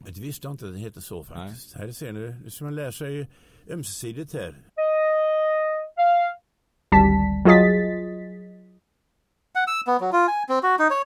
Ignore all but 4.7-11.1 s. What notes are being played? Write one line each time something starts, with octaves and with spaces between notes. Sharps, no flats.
D#5
F5
G#1 D2 G3 A5 B6
F#3 F4 G#4 D#5 A6 B6
F#5
E6
B3
F#3
F4
G#5
C4
F#4
D#4
C#5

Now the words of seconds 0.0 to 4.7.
Det visste jag inte att den heter så faktiskt. Här ser ni, det som man lär sig ömsesidigt här.